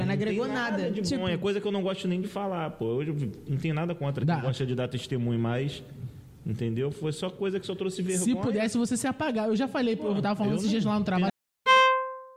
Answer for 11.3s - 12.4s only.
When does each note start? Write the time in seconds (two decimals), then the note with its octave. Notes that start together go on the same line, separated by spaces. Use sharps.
11.67 C5